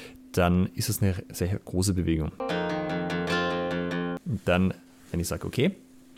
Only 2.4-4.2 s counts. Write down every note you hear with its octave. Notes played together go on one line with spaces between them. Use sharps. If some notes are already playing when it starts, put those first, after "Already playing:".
Already playing: A#3 C4
F2 D#4
D#3
F2
F2
F2 C4 F4
F2
F2
F2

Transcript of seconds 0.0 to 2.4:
dann ist es eine sehr große Bewegung.